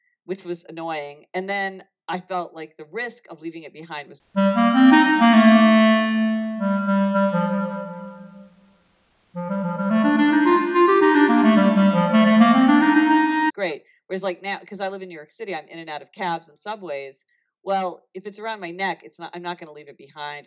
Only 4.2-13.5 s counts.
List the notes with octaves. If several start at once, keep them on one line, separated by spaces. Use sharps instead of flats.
G3
A#3
C4
D#4
A#3
A3
G3
G3
G3
F3
G3
F3
G3
F3
G3
A3
D4
D4
D#4
F4
F4
G4
D#4
D4
A#3
A3
G3
G3
F3
A3
A3
A#3
C4
D4
D#4
D#4
D#4